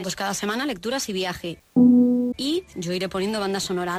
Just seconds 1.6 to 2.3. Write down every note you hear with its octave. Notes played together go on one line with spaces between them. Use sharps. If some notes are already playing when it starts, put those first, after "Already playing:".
B3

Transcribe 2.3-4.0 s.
Y yo iré poniendo banda sonora.